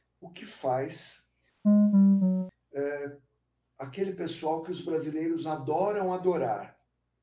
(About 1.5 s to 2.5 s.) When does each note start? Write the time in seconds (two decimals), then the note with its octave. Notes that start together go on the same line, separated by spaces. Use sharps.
1.65 G#3
1.93 G3
2.21 F#3